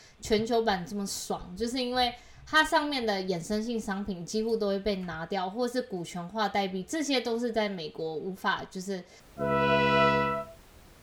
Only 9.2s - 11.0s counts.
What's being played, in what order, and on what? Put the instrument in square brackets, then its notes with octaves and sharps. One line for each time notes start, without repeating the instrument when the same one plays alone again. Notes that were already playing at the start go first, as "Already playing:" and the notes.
[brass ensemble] C#2 B4 E5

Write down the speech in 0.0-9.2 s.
全球版这么爽，就是因为它上面的衍生性商品几乎都会被拿掉，或是股权化代币，这些都是在美国无法就是